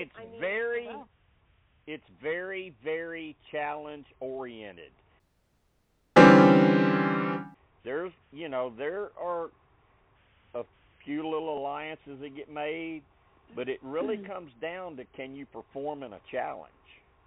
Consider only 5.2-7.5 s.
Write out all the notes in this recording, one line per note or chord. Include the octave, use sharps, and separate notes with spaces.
D3 E3 G3 C4 C#4